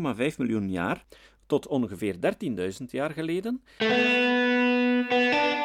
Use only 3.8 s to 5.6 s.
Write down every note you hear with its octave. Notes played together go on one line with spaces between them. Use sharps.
A3
B3
B3
D4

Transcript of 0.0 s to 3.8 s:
2,5 miljoen jaar tot ongeveer 13.000 jaar geleden,